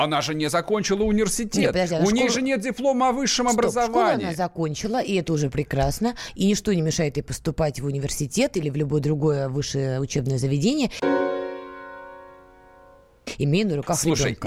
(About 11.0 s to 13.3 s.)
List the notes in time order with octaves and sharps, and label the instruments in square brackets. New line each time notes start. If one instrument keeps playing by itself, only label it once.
[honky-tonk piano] C#4 F#4 A#4 C5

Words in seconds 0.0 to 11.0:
Она же не закончила университет. Нет, подожди, она У школу- же нет диплома о высшем Стоп, школу образовании. она закончила, и это уже прекрасно. И ничто не мешает ей поступать в университет или в любое другое высшее учебное заведение,